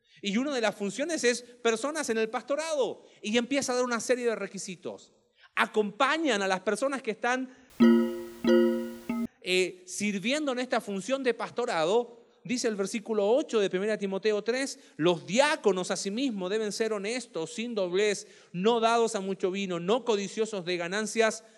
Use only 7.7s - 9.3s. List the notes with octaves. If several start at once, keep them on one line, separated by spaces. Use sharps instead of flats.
A#3 F4 C5
A#3 F4 C5
A#3